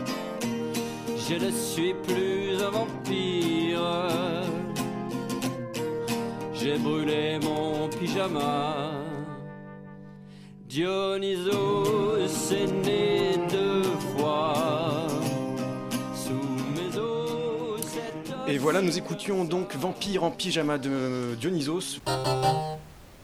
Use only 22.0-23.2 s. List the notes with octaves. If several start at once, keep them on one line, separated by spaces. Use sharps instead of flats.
C3 D#4 F4
C3 D4 E4
D#3 C4 D4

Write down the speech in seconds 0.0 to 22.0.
Je ne suis plus un vampire. J'ai brûlé mon pyjama. Dionysos est né deux Et voilà, nous écoutions donc Vampire en pyjama de Dionysos.